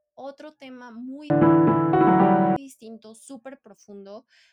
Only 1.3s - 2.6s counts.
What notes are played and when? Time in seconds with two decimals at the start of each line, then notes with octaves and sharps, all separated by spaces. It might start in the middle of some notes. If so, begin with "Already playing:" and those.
Already playing: A2 D3 E3 D4
1.41 E3 E4
1.67 E3 E4
1.93 F#4
2.01 E4
2.07 F#3 F#4
2.19 G3 G4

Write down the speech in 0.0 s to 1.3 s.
otro tema muy